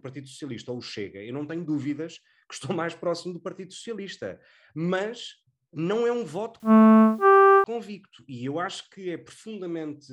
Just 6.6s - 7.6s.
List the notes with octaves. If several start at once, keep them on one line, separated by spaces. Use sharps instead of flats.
A3
G4